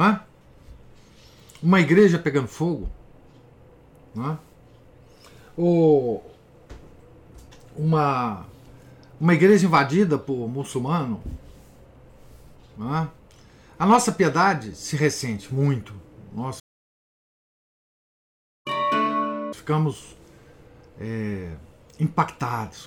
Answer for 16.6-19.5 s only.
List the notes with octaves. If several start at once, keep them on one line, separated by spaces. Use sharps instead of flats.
D5 A#5 B5 C#6
A3 D4 B4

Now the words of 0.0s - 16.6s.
é, uma igreja pegando fogo, não é, ou uma, uma igreja invadida por muçulmano, é, a nossa piedade se ressente muito. Nós